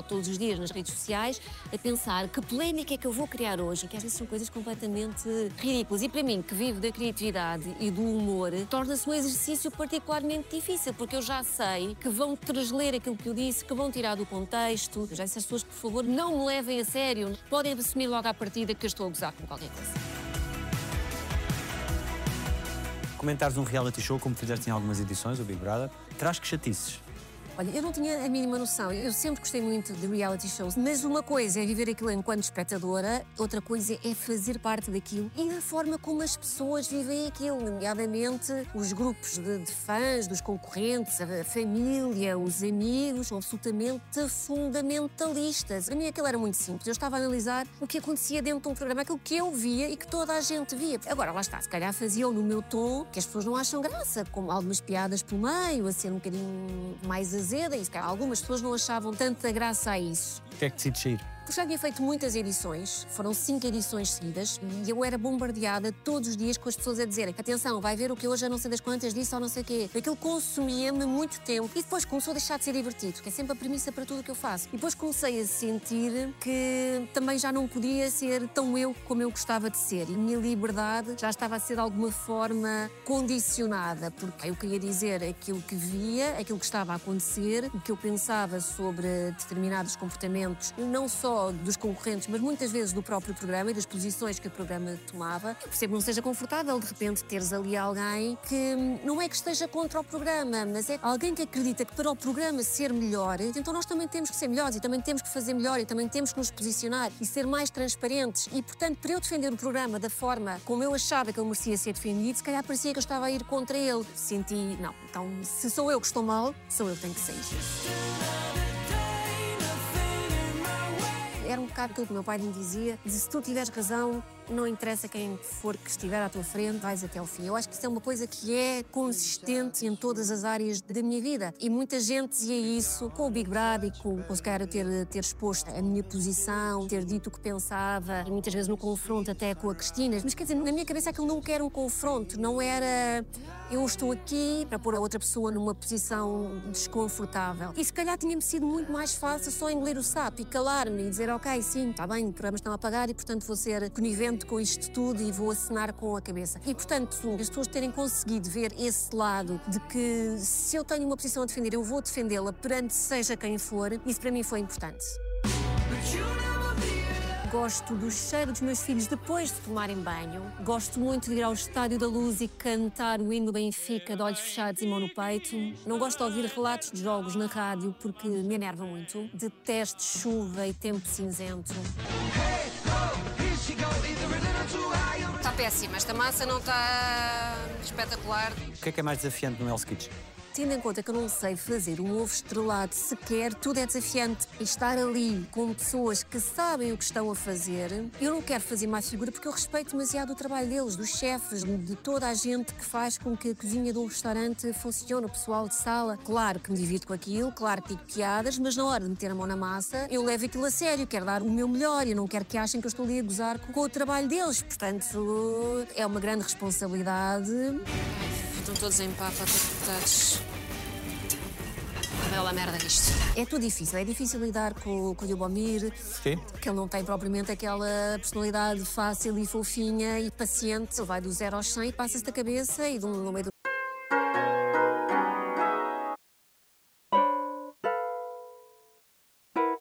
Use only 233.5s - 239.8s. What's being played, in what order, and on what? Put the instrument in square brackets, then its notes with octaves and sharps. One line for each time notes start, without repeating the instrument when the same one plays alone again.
[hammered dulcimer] C5
C#4 A#4 C5
B2 C5 G#5 A#5
D#4 A#4 B4
F#3 G3 B3 C#4
D#4 F#4 G#4 E5
[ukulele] D4 C5 C#5 B5
A4 B4 F5
E4 A#4 B4 F#5